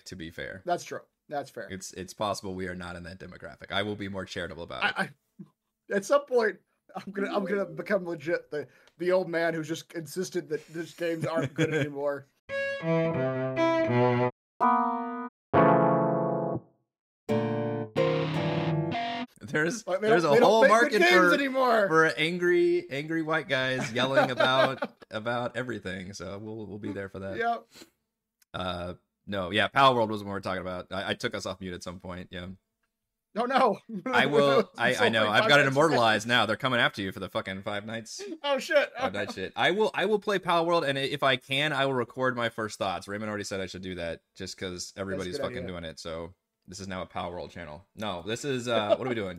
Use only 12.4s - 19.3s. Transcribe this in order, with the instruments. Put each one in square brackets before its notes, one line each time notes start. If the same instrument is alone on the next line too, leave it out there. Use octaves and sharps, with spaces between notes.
[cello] C#5
E3
C3
E4
B2
[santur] A#3 B3 A#4
[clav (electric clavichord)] C#3 E3 F3 A3 C#4
[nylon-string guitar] A#2 D3 A3
[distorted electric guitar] D#3 C#4 [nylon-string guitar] F4 A#4 C5
[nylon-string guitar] G2 E3 F3
[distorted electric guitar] B3 F5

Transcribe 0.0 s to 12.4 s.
To be fair, That's true. That's fair. it's it's possible we are not in that demographic. I will be more charitable about it. I, I at some point I'm gonna I'm gonna become legit the the old man who's just insisted that these games aren't good anymore.